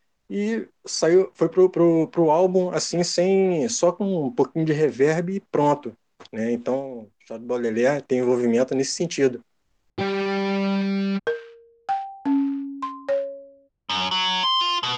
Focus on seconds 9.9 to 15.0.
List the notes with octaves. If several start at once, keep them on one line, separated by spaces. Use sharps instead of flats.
G3 G4
A#4
G5
C#4
C6
C#5
F#2
F#3
C6
F4
B2